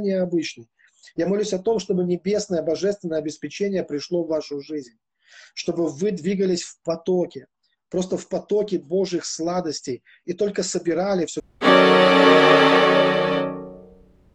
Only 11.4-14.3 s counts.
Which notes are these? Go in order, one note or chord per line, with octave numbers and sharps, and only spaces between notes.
D#3 F#3 C#4 A4 D5 D#5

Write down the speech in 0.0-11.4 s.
необычной. Я молюсь о том, чтобы небесное, божественное обеспечение пришло в вашу жизнь, чтобы вы двигались в потоке, просто в потоке Божьих сладостей и только собирали все